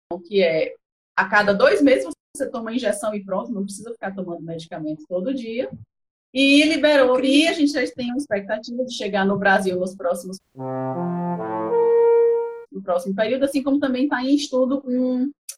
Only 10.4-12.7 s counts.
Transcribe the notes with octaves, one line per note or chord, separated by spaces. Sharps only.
C3
F3
A2
A#4